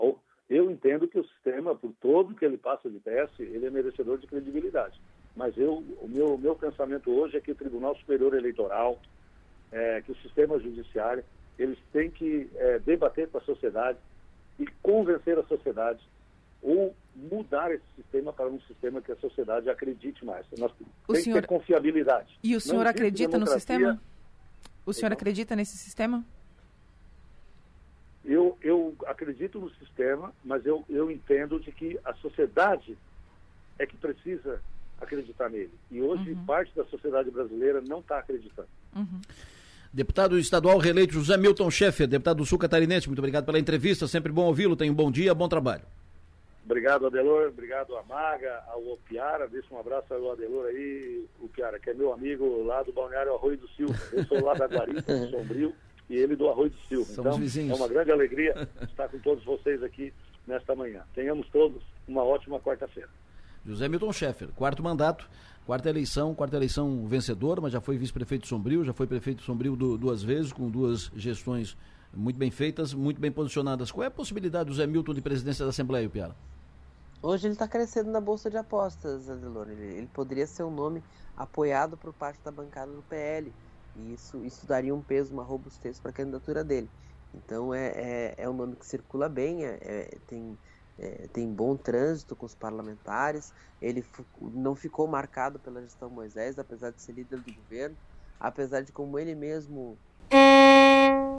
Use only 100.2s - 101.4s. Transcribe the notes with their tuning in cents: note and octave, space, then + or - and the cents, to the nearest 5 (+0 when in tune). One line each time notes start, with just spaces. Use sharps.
C#4 -35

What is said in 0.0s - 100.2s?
Eu entendo que o sistema, por todo que ele passa de teste, ele é merecedor de credibilidade. Mas eu, o meu, meu pensamento hoje é que o Tribunal Superior Eleitoral, é, que o sistema judiciário, eles têm que é, debater com a sociedade e convencer a sociedade ou mudar esse sistema para um sistema que a sociedade acredite mais. Nós o senhor... que ter confiabilidade. E o senhor acredita no sistema? O senhor então, acredita nesse sistema? Eu, eu acredito no sistema, mas eu, eu entendo de que a sociedade é que precisa acreditar nele. E hoje uhum. parte da sociedade brasileira não está acreditando. Uhum. Deputado estadual reeleito José Milton Schaeffer, deputado do Sul Catarinense, muito obrigado pela entrevista, sempre bom ouvi-lo, tenha um bom dia, bom trabalho. Obrigado, Adelor. Obrigado, a Maga, ao Piara. Deixa um abraço ao Adelor aí, o Piara, que é meu amigo lá do Balneário Arroio do Silva. Eu sou lá da Guarita, do Sombrio, e ele do Arroio do Silva. Somos então, vizinhos. é uma grande alegria estar com todos vocês aqui nesta manhã. Tenhamos todos uma ótima quarta-feira. José Milton Schaeffer, quarto mandato, quarta eleição, quarta eleição vencedor, mas já foi vice-prefeito Sombrio, já foi prefeito Sombrio du duas vezes, com duas gestões muito bem feitas, muito bem posicionadas. Qual é a possibilidade do Zé Milton de presidência da Assembleia, Piara? Hoje ele está crescendo na Bolsa de Apostas, Adelor. Ele, ele, poderia ser um nome apoiado por parte da bancada do PL. E isso, isso daria um peso, uma robustez para a candidatura dele. Então é, é, é, um nome que circula bem, é, é tem, é, tem bom trânsito com os parlamentares. Ele não ficou marcado pela gestão Moisés, apesar de ser líder do governo. Apesar de, como ele mesmo